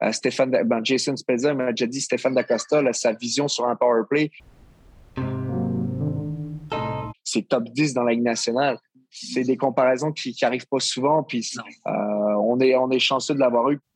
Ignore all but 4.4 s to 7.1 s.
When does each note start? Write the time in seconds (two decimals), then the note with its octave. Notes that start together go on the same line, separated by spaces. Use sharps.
5.17 G#2 C3
5.49 F#3 A#3
6.00 D3 D#3
6.72 C2 A2 D#4 A4 C6